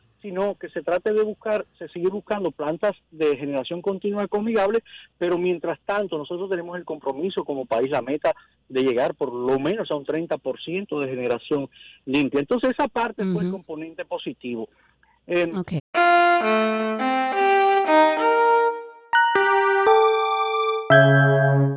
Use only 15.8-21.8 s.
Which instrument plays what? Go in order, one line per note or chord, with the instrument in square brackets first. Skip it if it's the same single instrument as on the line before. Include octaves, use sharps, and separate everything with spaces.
[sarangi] F4
A3
C4
G4
D#4
A#4
[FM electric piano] A#5 F#6
[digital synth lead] G4
[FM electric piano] A4 G5 [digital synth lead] D6
[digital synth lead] C#3 [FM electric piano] E5 G6 G#6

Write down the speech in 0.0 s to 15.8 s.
sino que se trate de buscar, se sigue buscando plantas de generación continua ecoamigable, pero mientras tanto nosotros tenemos el compromiso como país, la meta de llegar por lo menos a un 30% de generación limpia. Entonces esa parte fue el componente positivo. Eh, Ok.